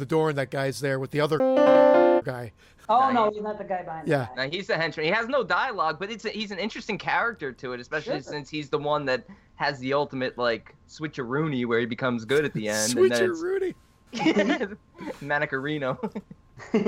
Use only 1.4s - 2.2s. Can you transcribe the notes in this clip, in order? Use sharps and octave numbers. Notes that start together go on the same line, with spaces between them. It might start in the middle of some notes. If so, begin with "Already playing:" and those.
Already playing: C4
D4
C4
D4
F4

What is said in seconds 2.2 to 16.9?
guy. oh no, he's not the guy behind. Yeah. The guy. Now he's the henchman. He has no dialogue, but it's a, he's an interesting character to it, especially Sure. since he's the one that has the ultimate like switcheroony where he becomes good at the end. and then Switcher Rudy. it's Manicarino.